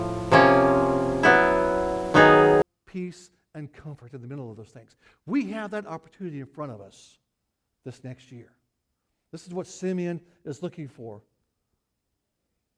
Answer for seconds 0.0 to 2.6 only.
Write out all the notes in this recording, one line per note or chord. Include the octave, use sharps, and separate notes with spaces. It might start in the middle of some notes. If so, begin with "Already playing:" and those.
Already playing: A2 F3
C3 F3 A#3 C#4
F#3 B3 E4
D#3 F#3 B3 D#4 G#4